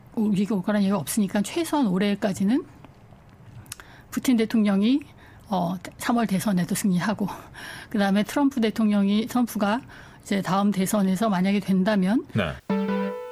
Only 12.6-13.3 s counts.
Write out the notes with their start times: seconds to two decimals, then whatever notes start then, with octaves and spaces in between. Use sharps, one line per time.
12.70 G3 A4
12.88 G3 B4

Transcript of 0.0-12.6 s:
위기가 올 거라는 얘기가 없으니까 최소한 올해까지는 푸틴 대통령이 어, 3월 대선에도 승리하고, 그 다음에 트럼프 대통령이, 트럼프가 이제 다음 대선에서 만약에 된다면 네.